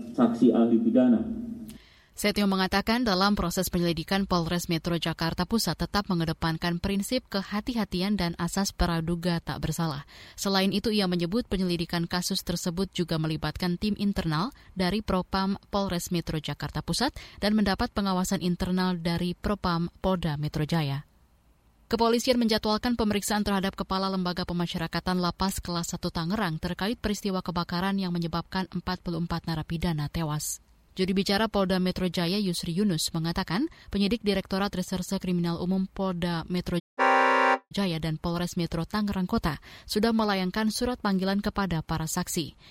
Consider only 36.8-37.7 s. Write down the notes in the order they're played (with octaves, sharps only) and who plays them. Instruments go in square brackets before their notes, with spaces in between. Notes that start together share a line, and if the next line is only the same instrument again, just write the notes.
[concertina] C4 G4 A#4 B4 C#5 D5